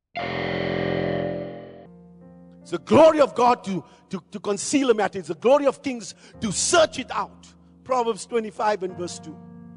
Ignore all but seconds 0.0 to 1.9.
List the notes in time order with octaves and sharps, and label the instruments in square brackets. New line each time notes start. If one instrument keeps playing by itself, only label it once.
[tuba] F1 [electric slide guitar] C#5 D5 F5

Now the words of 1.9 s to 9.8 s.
It's the glory of God to, to, to conceal a matter, it's the glory of kings to search it out. Proverbs 25 and verse 2.